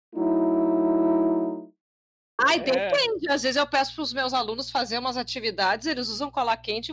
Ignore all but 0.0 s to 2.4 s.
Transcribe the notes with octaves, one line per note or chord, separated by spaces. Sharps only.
F#3 A3 D#4 E4